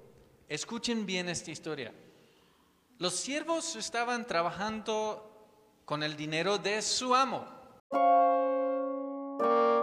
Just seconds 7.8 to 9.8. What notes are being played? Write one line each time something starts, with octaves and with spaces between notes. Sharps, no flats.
C#4 C5 F5 C#6
A#3 D5 G5 C#6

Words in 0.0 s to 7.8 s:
escuchen bien esta historia. Los siervos estaban trabajando con el dinero de su amo,